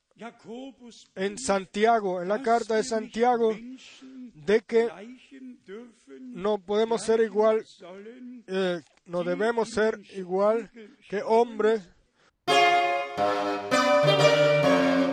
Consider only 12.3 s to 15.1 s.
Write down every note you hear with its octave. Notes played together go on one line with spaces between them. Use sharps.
F4 G#4 C#5
G2
B3 D5
D3 G4
D3 A#4 D5
F2 C#5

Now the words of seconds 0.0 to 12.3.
en Santiago, en la carta de Santiago, de que no podemos ser igual, eh, no debemos ser igual que hombres